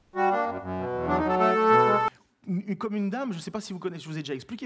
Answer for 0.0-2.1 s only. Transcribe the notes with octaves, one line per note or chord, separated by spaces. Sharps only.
G3 F#4
A#3 D4
F#2
F#2
B2
E2
F#3 D4
D#4
F#3
A4
A3 A4
A3
B2
G#3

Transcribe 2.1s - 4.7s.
comme une dame, je ne sais pas si vous connaissez, je vous ai déjà expliqué,